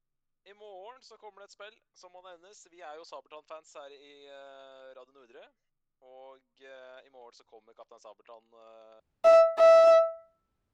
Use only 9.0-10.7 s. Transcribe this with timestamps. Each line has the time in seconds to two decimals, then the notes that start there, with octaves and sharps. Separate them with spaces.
9.25 E5
9.59 E5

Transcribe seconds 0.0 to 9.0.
I morgen så kommer det et spill som må nevnes. Vi er jo Sabeltann-fans her i uh, Radio Nordre. Og uh, i morgen så kommer Kaptein Sabeltann